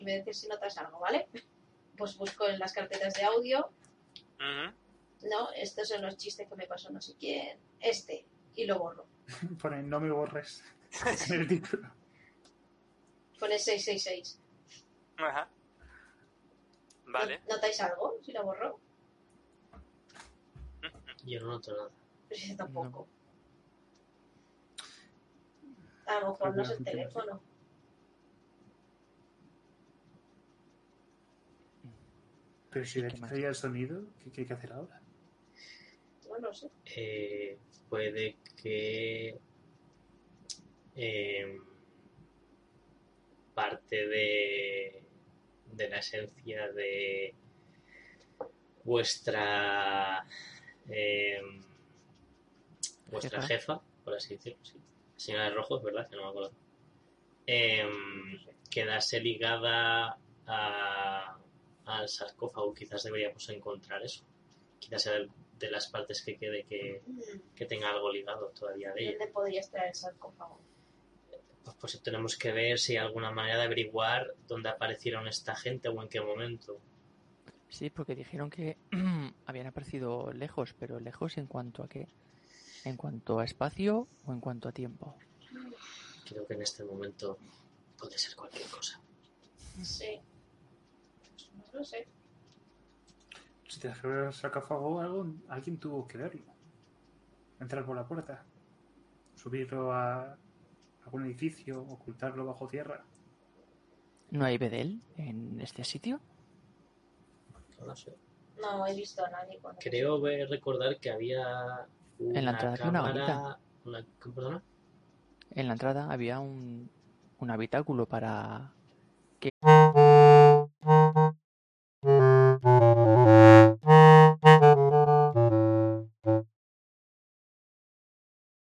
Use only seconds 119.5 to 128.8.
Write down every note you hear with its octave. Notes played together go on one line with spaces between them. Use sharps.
D#3
D3
D#3
D#3
C#3
C3
B2
A#2
A#2
A2
B2
A2
D#3
D#3
D3
C#3
D3
D3
A#2
A2
A2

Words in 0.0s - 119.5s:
me dices si notas algo, ¿vale? Pues busco en las carpetas de audio. No, estos son los chistes que me pasó no sé quién. Este. Y lo borro. pone no me borres en el título. Pone 666. Ajá. Vale. ¿No- ¿Notáis algo si lo borro? Yo no noto nada. Pues yo tampoco. A lo mejor no es el teléfono. Pero si ¿Qué le el sonido, ¿qué, qué hay que hacer ahora? No lo sé. Eh, puede que eh, parte de, de la esencia de vuestra eh, vuestra Jefa. jefa, por así decirlo, sí. Señora de Rojo, es verdad que no me acuerdo. Em, quedase ligada a- al sarcófago. Quizás deberíamos encontrar eso. Quizás sea de las partes que quede que, que tenga algo ligado todavía de ella. ¿Dónde podría estar el sarcófago? Pues, pues tenemos que ver si hay alguna manera de averiguar dónde aparecieron esta gente o en qué momento. Sí, porque dijeron que habían aparecido lejos, pero lejos en cuanto a qué? En cuanto a espacio o en cuanto a tiempo. Creo que en este momento puede ser cualquier cosa. Sí. No lo sé. Si te abre el sarcófago, algo, alguien tuvo que verlo. Entrar por la puerta. Subirlo a algún edificio, ocultarlo bajo tierra. ¿No hay Bedel en este sitio? No lo sé. No he visto a nadie cuando. Creo ver, recordar que había una En la entrada había una cámara. Una, ¿qué, perdona? En la entrada había un, un habitáculo para que